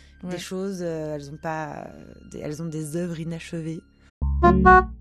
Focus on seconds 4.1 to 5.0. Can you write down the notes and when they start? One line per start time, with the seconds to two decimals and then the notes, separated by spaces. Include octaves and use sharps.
4.22 C#2
4.43 C#3 F#3 A3 F4
4.65 A#1 F#4